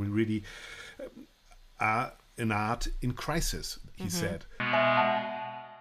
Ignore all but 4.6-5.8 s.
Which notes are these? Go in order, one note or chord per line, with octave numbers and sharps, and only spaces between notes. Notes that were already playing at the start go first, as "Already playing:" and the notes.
Already playing: B2 G#3 B3
E5 G#5
F#5 A5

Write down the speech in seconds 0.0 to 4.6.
We really are an art in crisis, he said.